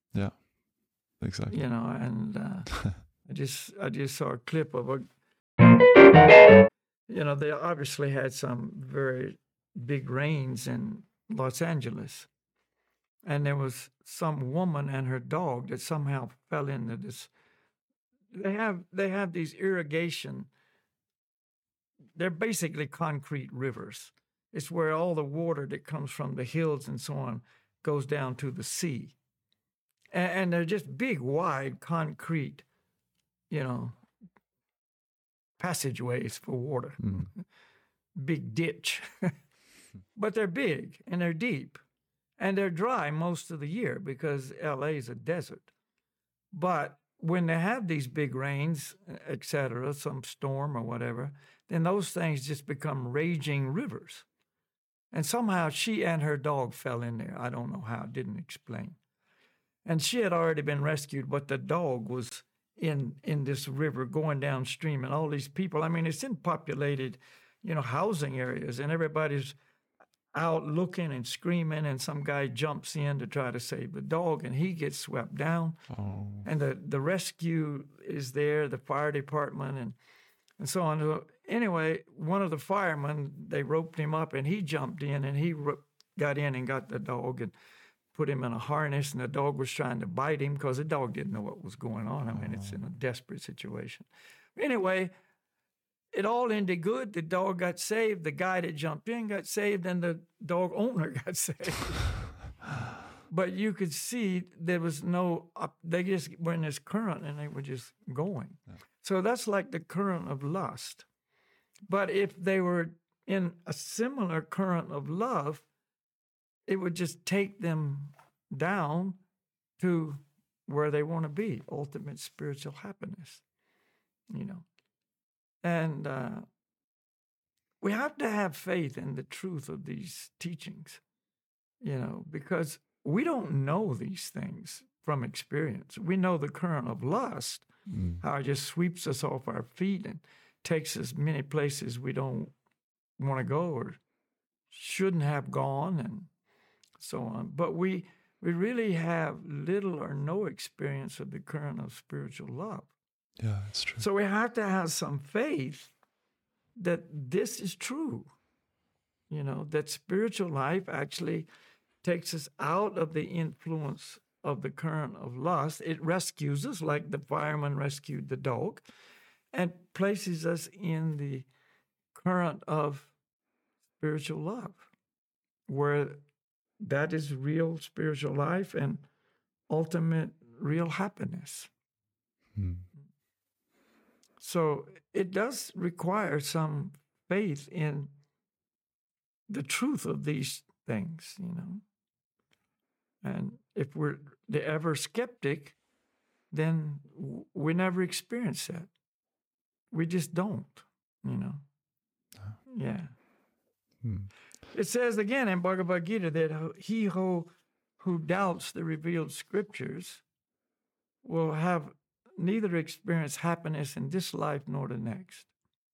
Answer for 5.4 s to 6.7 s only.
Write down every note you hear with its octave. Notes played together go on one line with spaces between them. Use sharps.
A#2 F3 A#3
B4
C#4 D4 F4 G4 A#4
E2 D#3 A#4 F#5
G#4 B4 D#5 F5 A5
G2 D#3 A4 C#5